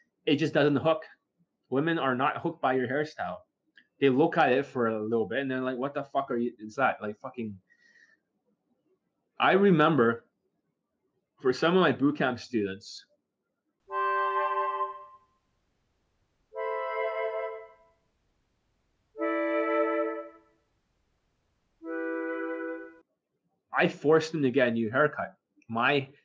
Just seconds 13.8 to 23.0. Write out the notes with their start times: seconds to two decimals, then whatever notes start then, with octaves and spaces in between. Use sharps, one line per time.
13.88 G4 D5 A5 C6
16.53 A4 C5 E5 B5
19.18 E4 A4 D5
21.82 E4 G4 B4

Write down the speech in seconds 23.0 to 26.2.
I forced them to get a new haircut. My